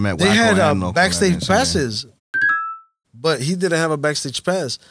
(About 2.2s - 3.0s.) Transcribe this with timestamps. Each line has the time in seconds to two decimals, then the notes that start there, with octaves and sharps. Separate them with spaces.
2.34 G6
2.42 G#6
2.49 E6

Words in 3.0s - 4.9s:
but he didn't have a backstage pass.